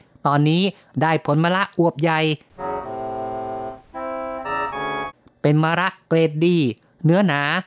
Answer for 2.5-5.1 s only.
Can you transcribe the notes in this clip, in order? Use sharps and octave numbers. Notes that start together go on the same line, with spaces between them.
E2 C#3 F#3
A2 C3
C4 E4
E2 C#3 D5 A#5 E6
D2 C#3 G#5 C#6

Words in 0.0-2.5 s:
ตอนนี้ได้ผลมะละอวบใหญ่